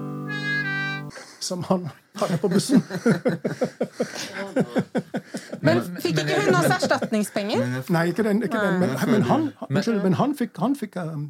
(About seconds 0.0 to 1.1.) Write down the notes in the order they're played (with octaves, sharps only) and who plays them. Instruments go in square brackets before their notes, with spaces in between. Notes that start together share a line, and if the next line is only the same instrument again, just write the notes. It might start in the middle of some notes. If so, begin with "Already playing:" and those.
Already playing: [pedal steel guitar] D3 G3 B3
[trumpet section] G#4
G4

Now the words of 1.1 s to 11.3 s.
som han hadde på bussen. Men fikk ikke hun også erstatningspenger? Nei, ikke den, ikke den men, men han, unnskyld, men han fikk, han fikk um,